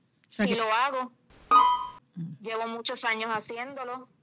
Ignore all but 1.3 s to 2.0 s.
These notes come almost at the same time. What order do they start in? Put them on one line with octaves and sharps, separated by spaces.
D#6 B5 C6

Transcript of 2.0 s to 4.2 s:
Ah. Llevo muchos años haciéndolo.